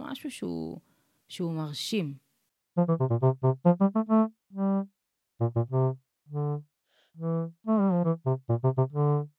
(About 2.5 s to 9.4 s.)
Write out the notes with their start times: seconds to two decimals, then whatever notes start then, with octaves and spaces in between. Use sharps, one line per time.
2.78 F3
2.88 E3
3.00 C3
3.10 A#2
3.22 C3
3.43 C3
3.65 F3
3.81 G3
3.95 A3
4.09 A3
4.53 G3
5.41 A#2
5.56 A#2
5.70 C3
6.29 D3
7.17 E3
7.67 A3
7.80 G3
7.92 F3
8.05 E3
8.26 C3
8.49 A#2
8.64 C3
8.78 C3
8.93 D3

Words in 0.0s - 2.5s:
משהו שהוא, שהוא מרשים